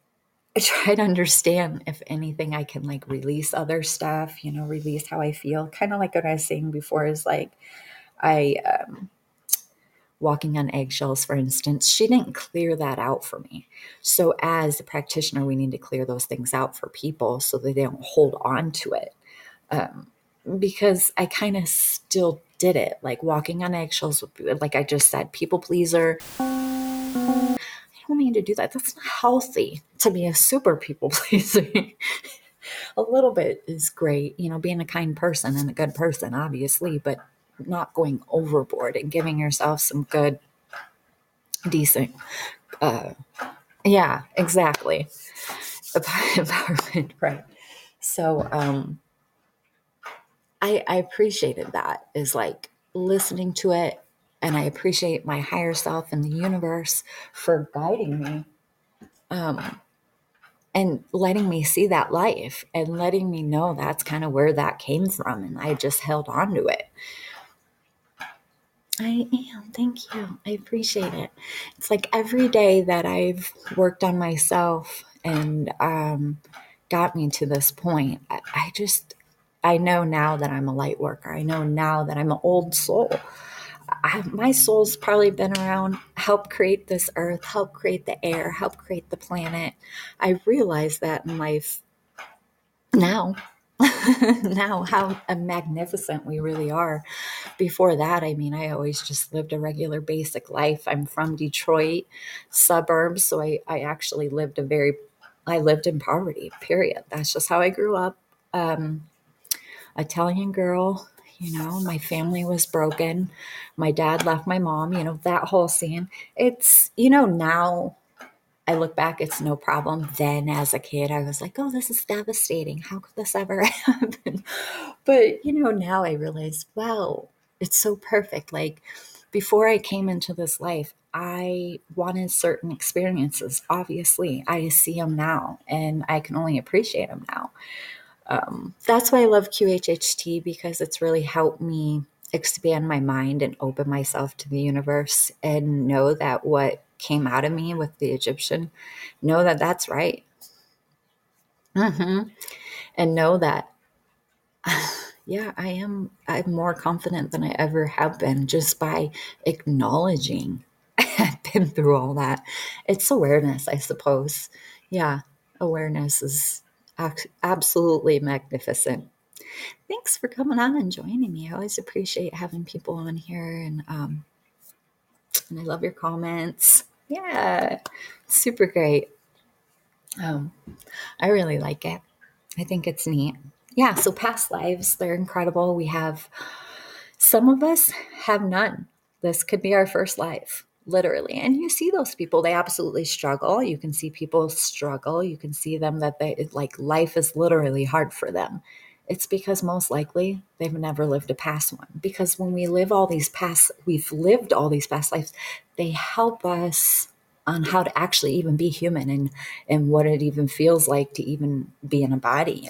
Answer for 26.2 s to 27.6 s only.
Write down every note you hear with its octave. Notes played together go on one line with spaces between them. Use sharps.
C4
B3
C4
B3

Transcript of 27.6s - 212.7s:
I don't need to do that. That's not healthy to be a super people pleaser. a little bit is great, you know, being a kind person and a good person, obviously, but not going overboard and giving yourself some good decent. Uh, yeah, exactly. Empowerment, right? So, um, I, I appreciated that is like listening to it, and I appreciate my higher self and the universe for guiding me, um, and letting me see that life and letting me know that's kind of where that came from, and I just held on to it. I am. Thank you. I appreciate it. It's like every day that I've worked on myself and um, got me to this point, I, I just, I know now that I'm a light worker. I know now that I'm an old soul. I, my soul's probably been around, help create this earth, help create the air, help create the planet. I realize that in life now now how magnificent we really are. Before that, I mean, I always just lived a regular basic life. I'm from Detroit suburbs, so I, I actually lived a very, I lived in poverty, period. That's just how I grew up. Um, Italian girl, you know, my family was broken. My dad left my mom, you know, that whole scene. It's, you know, now I look back, it's no problem. Then, as a kid, I was like, oh, this is devastating. How could this ever happen? But, you know, now I realize, wow, it's so perfect. Like, before I came into this life, I wanted certain experiences. Obviously, I see them now and I can only appreciate them now. Um, that's why I love QHHT because it's really helped me expand my mind and open myself to the universe and know that what came out of me with the Egyptian, know that that's right. Mm-hmm. And know that, yeah, I am. I'm more confident than I ever have been just by acknowledging I've been through all that. It's awareness, I suppose. Yeah, awareness is absolutely magnificent. Thanks for coming on and joining me. I always appreciate having people on here and um, and I love your comments. Yeah, super great. Um, I really like it. I think it's neat. Yeah, so past lives, they're incredible. We have some of us have none. This could be our first life, literally. And you see those people, they absolutely struggle. You can see people struggle. You can see them that they like life is literally hard for them. It's because most likely they've never lived a past one. Because when we live all these past, we've lived all these past lives, they help us on how to actually even be human and and what it even feels like to even be in a body.